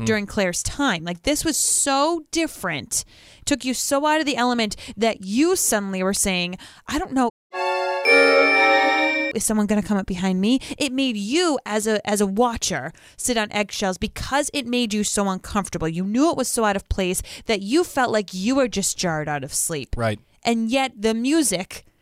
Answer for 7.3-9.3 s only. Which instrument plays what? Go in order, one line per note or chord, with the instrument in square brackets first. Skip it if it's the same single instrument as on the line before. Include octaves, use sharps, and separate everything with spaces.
[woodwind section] F#4 C#5 [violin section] F5 A5
[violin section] C#4 C#5 D#5 [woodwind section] G4 A4 [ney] A#4 [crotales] D7
[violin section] C#4 D#4 A#6 [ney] G5